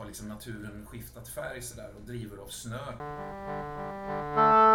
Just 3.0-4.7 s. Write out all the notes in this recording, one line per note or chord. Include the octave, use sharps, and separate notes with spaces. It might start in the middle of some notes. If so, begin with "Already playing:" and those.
Already playing: D3
G3
D3
G3
D3
A3 A4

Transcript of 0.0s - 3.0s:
liksom naturen skiftat färg sådär och driver av snö